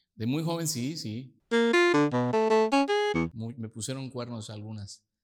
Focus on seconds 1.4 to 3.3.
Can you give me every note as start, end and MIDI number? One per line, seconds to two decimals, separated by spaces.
1.52 1.69 58
1.73 1.92 65
1.94 2.06 50
2.12 2.29 47
2.33 2.48 57
2.50 2.64 57
2.72 2.82 61
2.88 3.10 68
3.14 3.24 40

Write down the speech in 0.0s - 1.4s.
De muy joven sí, sí.